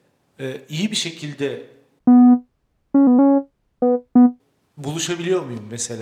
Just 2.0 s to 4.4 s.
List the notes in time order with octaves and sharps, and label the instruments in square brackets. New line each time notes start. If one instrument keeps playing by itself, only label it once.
[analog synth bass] B3
C#4
B3
C#4
B3
B3